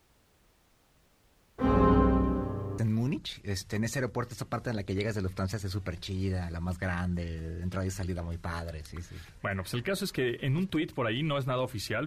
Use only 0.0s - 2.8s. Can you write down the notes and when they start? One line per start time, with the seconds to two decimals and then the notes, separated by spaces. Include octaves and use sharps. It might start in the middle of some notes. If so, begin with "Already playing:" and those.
1.60 F1 B1 G2 G#3 C4
1.97 G2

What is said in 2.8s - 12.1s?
En Múnich, este, en ese aeropuerto, esta parte en la que llegas de Lufthansa es súper chida, la más grande, entrada y salida muy padre, sí, sí. Bueno, pues el caso es que en un tweet por ahí, no es nada oficial,